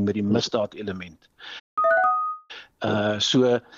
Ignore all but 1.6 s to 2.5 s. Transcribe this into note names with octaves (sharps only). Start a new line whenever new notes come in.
D#6
E5
F#6
F#5
D#6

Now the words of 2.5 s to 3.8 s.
Uh so